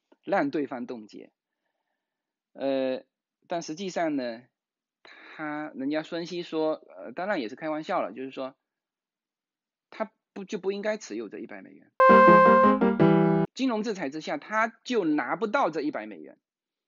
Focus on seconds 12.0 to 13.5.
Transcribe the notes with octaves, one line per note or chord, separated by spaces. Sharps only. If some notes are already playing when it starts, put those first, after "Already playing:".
Already playing: C5
G3 A#3
F3 G#3
G3 A#3
G#3 C4
G3 A#3
E3 G3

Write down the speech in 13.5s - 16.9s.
金融制裁之下，他就拿不到这一百美元，